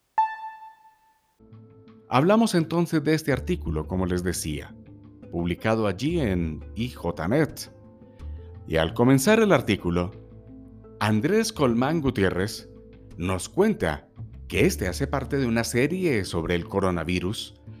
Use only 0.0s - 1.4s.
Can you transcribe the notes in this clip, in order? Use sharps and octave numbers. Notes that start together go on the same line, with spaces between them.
A5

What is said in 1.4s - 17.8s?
hablamos entonces de este artículo, como les decía, publicado allí en IJNet. Y al comenzar el artículo, Andrés Colmán Gutiérrez nos cuenta que este hace parte de una serie sobre el coronavirus